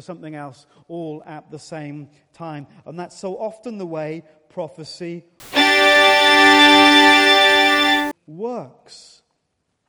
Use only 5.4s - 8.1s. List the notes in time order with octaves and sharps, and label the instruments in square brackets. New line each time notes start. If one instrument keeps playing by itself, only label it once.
[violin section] D4 G4 A6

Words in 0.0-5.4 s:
something else all at the same time. And that's so often the way prophecy